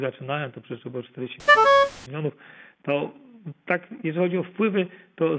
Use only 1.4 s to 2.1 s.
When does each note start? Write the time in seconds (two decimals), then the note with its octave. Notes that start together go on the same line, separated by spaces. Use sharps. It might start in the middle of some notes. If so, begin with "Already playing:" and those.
1.48 D5
1.56 A4
1.65 C#5